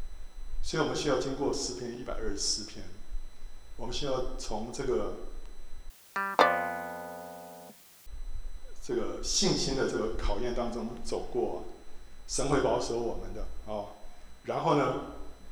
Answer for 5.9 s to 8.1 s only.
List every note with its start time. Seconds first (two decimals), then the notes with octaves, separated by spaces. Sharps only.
6.16 G3
6.39 F2 F3 B3 D5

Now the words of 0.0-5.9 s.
所以我们需要经过诗篇一百二十四篇，我们需要从这个